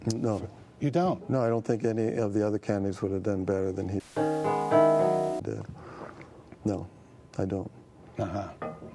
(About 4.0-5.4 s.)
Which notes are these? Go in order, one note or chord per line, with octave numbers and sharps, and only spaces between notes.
D#3 C#4
G#3 B3
D#3 E4
F#3 B3